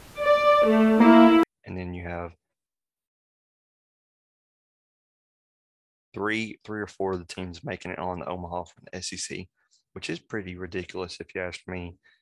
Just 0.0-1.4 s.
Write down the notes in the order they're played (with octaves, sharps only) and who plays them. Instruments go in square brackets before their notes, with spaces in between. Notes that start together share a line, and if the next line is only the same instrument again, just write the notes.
[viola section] D5
A3
[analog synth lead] A#3 [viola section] E4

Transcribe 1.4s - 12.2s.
and then you have three, three or four of the teams making it on the Omaha from the SEC, which is pretty ridiculous if you ask me.